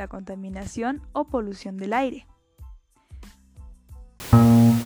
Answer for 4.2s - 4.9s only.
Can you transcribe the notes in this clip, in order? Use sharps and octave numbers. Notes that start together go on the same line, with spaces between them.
A#2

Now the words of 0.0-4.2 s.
la contaminación o polución del aire.